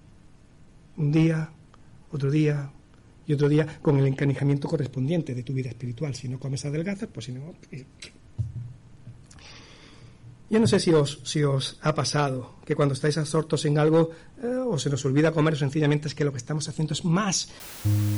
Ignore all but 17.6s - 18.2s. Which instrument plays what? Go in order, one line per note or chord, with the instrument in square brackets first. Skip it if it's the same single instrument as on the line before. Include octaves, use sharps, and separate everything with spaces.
[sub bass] G#2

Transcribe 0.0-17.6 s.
Un día, otro día, y otro día con el encanijamiento correspondiente de tu vida espiritual. Si no comes adelgazas, pues si no, yo no sé si os, ha pasado que cuando estáis absortos en algo eh, o se nos olvida comer, sencillamente es que lo que estamos haciendo es más